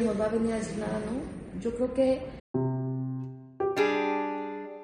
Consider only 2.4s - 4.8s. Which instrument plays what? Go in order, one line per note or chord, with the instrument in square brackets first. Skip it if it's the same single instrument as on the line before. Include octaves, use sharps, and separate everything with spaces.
[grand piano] C3
G4
[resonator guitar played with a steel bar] G3 D4 G#4